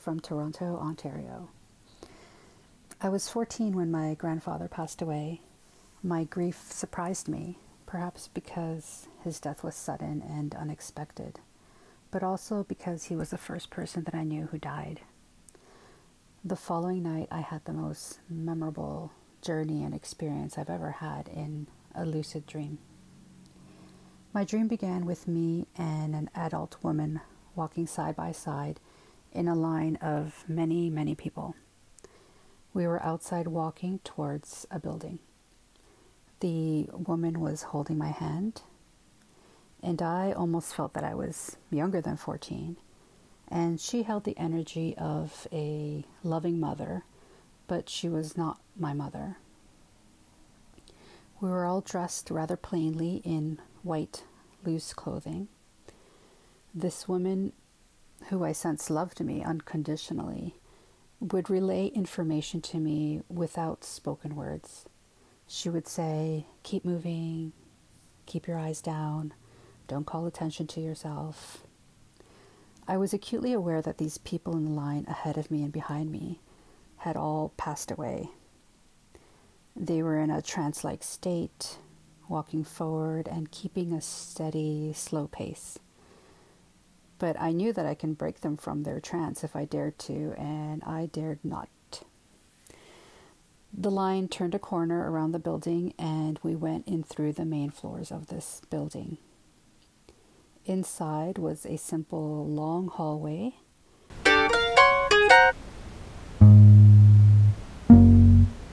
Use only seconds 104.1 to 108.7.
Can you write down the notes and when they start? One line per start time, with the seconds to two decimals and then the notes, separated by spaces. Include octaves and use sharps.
104.25 D4 G4 A4 D5
104.49 A#4 F5
104.77 C#5 F#5 C6
105.11 G#4
105.29 C5 F#5 A#5
106.41 G#2
107.90 F#1 A#3